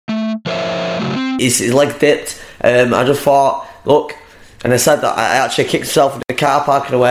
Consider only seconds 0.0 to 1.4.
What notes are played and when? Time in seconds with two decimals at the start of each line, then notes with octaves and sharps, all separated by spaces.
0.09 A3
0.46 F3 A#4 C5 C#5 E5
0.99 C#3 F#3 A3
1.16 C4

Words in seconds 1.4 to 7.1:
His, his leg dipped. Um, I just thought, look. And I said that I actually kicked myself in the car park on the way